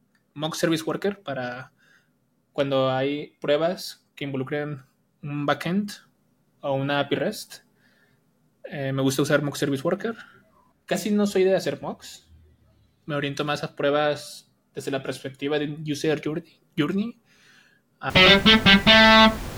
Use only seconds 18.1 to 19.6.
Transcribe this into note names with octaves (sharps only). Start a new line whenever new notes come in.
F#3
G3
A3
G3
A3